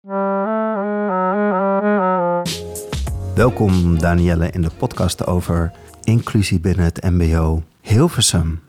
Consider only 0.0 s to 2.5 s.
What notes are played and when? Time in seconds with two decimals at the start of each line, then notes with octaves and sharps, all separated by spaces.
0.07 G3
0.46 A3
0.76 G3
0.84 G#3
1.10 F#3
1.35 G#3
1.53 F#3
1.61 G3
1.81 G#3
2.01 F#3
2.20 F3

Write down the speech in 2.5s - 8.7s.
Welkom Danielle in de podcast over inclusie binnen het MBO Hilversum.